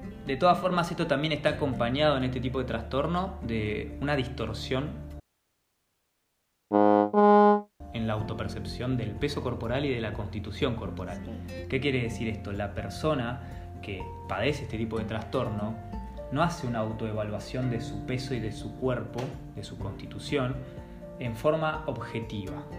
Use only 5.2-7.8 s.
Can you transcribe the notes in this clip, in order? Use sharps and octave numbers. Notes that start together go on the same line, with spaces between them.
G#2
G#3